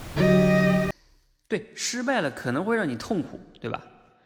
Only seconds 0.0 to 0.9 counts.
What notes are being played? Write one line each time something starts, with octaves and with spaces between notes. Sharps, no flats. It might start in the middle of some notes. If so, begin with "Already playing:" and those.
D3 F#3 G4 D#5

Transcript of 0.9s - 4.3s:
对，失败了可能会让你痛苦，对吧？